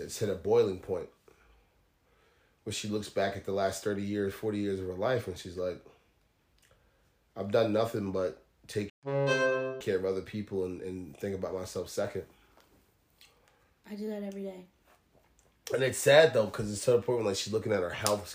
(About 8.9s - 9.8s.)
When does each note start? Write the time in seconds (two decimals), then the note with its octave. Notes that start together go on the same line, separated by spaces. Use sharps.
9.05 C#3
9.27 C3 C5
9.49 C3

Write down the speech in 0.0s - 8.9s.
it's hit a boiling point where she looks back at the last 30 years, 40 years of her life, and she's like, I've done nothing but take